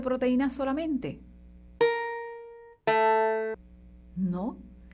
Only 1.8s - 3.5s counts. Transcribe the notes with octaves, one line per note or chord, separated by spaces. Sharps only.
A#4
A3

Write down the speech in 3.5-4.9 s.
No.